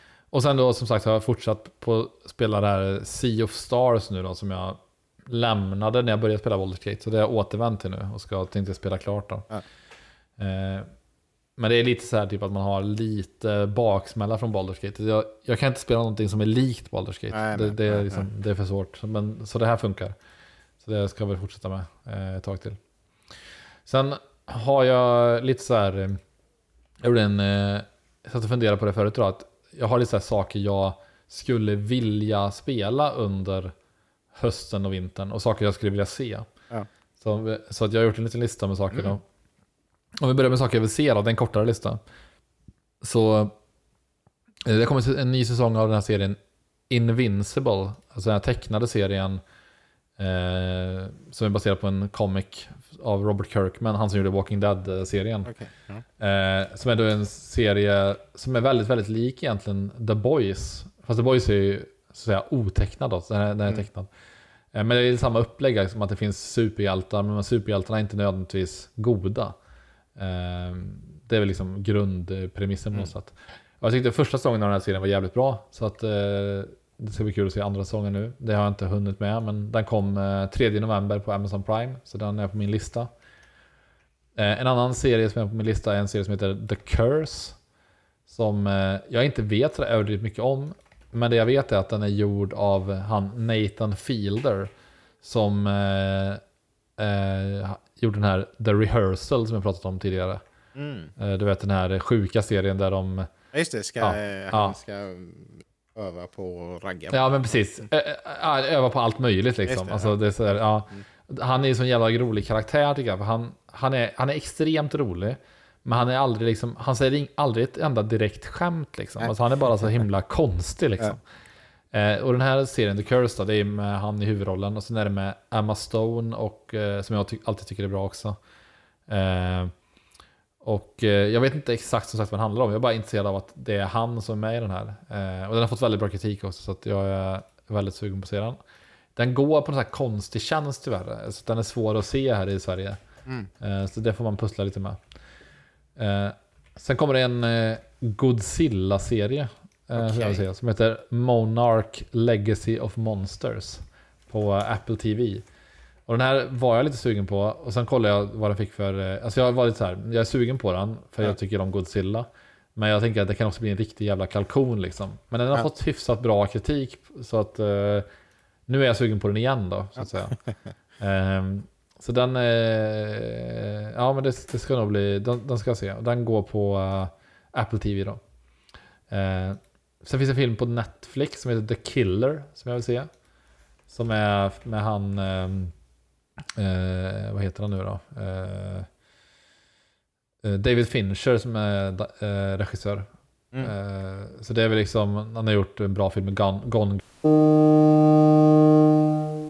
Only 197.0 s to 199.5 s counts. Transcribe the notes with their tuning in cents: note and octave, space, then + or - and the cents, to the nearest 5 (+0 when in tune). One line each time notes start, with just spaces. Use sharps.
D#3 -25